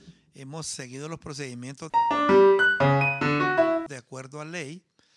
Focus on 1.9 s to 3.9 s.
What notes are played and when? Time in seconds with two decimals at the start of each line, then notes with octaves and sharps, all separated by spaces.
1.94 A#5
2.11 D4
2.29 G3
2.59 F#6
2.80 C#3
3.01 D#7
3.21 D3
3.40 F#4
3.57 E4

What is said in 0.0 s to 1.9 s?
Hemos seguido los procedimientos